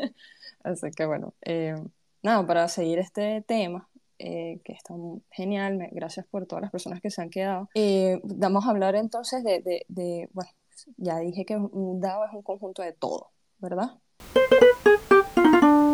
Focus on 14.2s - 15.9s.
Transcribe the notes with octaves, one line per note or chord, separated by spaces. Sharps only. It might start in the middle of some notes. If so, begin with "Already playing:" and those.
C5
C5
B4
G#4
G4
F4
D#4
F4
D4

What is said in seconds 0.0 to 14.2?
Así que bueno, eh, nada, para seguir este tema, eh, que está genial, gracias por todas las personas que se han quedado. Eh, vamos a hablar entonces de, de, bueno, ya dije que un DAO es un conjunto de todo, ¿verdad?